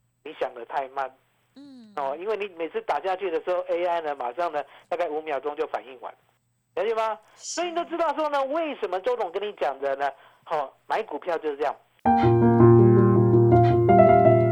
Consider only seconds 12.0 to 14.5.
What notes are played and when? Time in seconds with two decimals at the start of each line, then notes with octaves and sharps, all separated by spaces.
12.05 A#3 G5
12.23 A#2
12.42 A#3
12.60 A#2
12.79 G3
12.96 G3
13.16 A#2
13.33 A#2
13.52 A#2 F5
13.70 A#2
13.88 G3 F5
13.98 E5
14.07 G3 F5
14.25 A#2 E5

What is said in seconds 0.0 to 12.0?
你想的太慢嗯哦？因为你每次打下去的时候，AI 呢马上呢大概五秒钟就反应完，了解吗？所以你都知道说呢，为什么周董跟你讲的呢？哦，买股票就是这样，